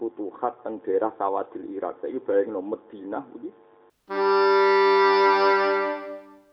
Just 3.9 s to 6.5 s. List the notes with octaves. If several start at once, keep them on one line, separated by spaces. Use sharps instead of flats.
G3 D4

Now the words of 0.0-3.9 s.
futuhat teng daerah Sawadil Irak. Saya bayang lo Medina, budi